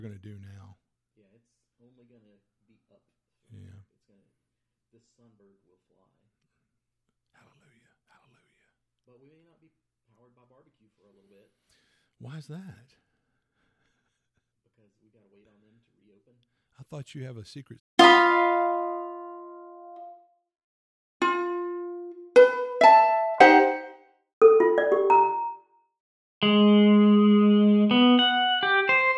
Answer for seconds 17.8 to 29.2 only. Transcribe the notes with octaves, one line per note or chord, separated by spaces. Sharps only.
F4 D#5 F5 B5
F4
B4
E5 A5
D#4 G4 C5 F#5
A4
F4
D5
G4
A#5
G#3
B3
F#5
G4
C5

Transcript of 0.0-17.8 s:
going to do now. Yeah, it's only gonna be up. Yeah. It's gonna. This sunbird will fly, Hallelujah. Hallelujah. but we may not be powered by barbecue for a little bit Why is that? because we gotta wait on them to reopen. I thought you have a secret